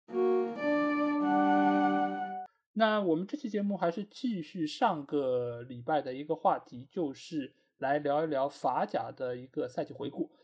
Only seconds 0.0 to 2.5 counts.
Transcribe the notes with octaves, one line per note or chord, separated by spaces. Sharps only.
A#3 F#4
D4 D5
G3 F#5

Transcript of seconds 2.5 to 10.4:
那我们这期节目还是继续上个礼拜的一个话题，就是来聊一聊法甲的一个赛季回顾。